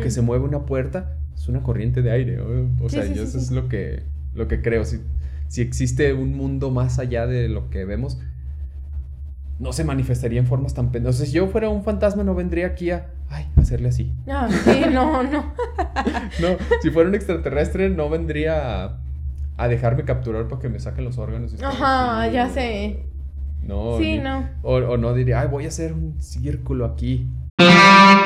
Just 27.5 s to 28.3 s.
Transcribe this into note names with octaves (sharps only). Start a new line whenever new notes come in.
F3
G3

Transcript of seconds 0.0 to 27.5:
O que se mueve una puerta, es una corriente de aire. O, o Sí, sea, sí, yo sí, eso es lo que, lo que creo. Si, si existe un mundo más allá de lo que vemos, no se manifestaría en formas tan pendientes. O sea, si yo fuera un fantasma, no vendría aquí a ay, hacerle así. Ah, sí, no, no. No, si fuera un extraterrestre, no vendría a, a dejarme capturar para que me saquen los órganos. y Ajá, ya sé. No, Sí, ni- no. O, o no diría, ay, voy a hacer un círculo aquí.